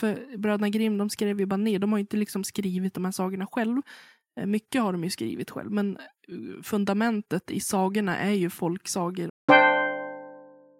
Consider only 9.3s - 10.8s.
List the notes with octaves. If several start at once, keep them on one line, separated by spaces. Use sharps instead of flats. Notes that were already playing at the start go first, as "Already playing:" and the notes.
D4 C5 G5